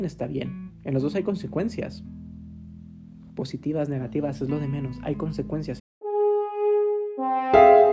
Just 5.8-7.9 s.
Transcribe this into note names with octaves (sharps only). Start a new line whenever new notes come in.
G#4
C4
G#4 E5 F5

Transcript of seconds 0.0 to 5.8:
está bien. En los dos hay consecuencias. Positivas, negativas, es lo de menos. Hay consecuencias